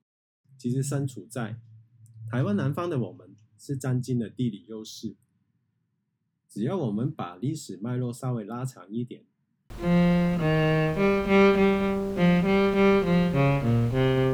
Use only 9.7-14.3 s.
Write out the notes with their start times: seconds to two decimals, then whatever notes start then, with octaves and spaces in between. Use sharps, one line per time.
9.81 F3
10.40 D#3
10.98 G3
11.28 G3
11.57 G3
12.17 F3
12.46 G3
12.76 G3
13.05 F3
13.35 C#3
13.64 A#2
13.94 C3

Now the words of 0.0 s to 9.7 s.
其实身处在台湾南方的我们，是占尽了地理优势。只要我们把历史脉络稍微拉长一点，